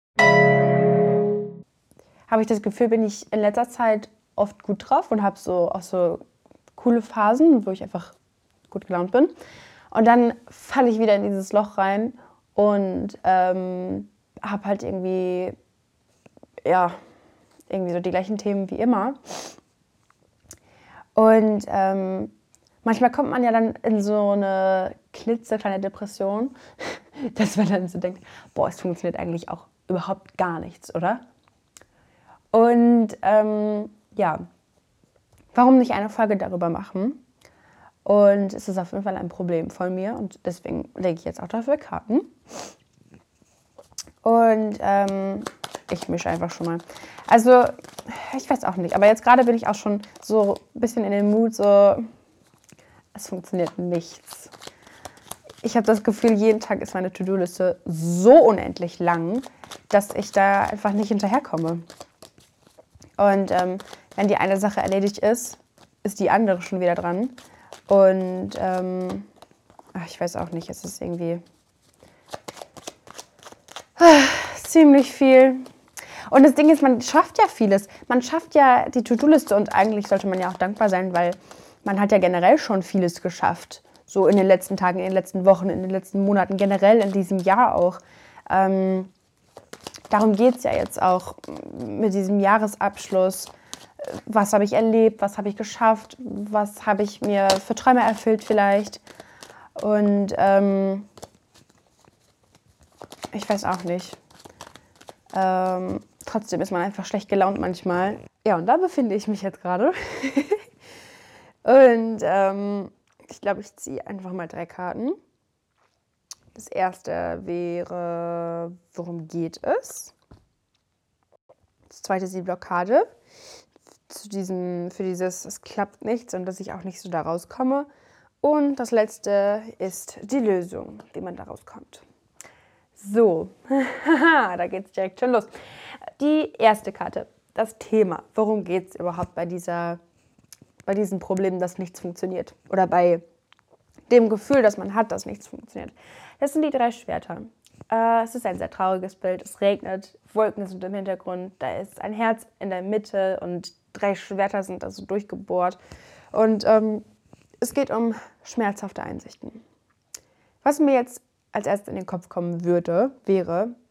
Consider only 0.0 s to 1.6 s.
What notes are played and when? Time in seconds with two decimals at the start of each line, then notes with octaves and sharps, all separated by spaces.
0.19 C#3 F3 G#3 D5 E5 F5 B5